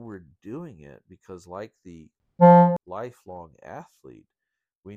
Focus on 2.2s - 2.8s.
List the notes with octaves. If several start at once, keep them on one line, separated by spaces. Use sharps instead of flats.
F3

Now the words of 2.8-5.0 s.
lifelong athlete, we